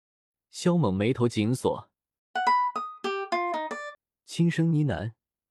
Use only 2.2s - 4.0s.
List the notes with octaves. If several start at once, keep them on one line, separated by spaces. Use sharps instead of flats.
F#5
B5
D#6
G4
F4
D#4
D5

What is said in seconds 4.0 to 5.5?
轻声呢喃。